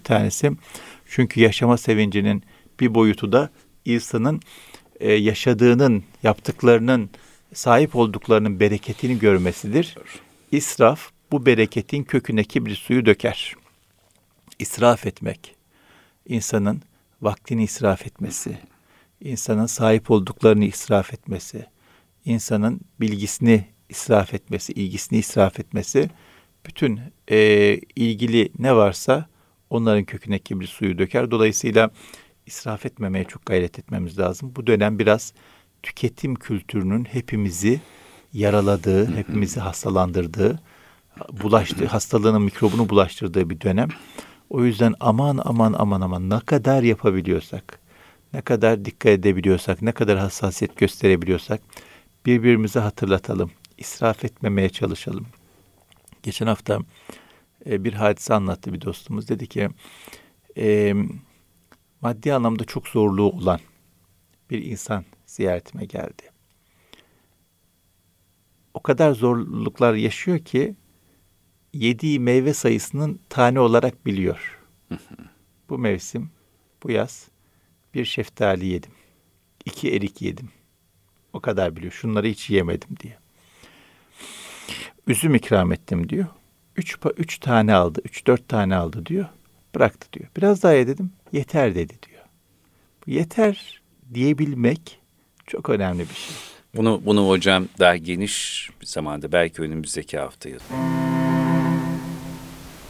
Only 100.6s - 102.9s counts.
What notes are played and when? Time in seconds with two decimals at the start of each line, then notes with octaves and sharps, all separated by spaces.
100.70 C3 E3